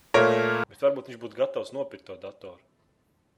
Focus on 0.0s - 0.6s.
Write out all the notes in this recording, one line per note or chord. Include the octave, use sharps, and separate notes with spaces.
A#2 A3 A#4 C#5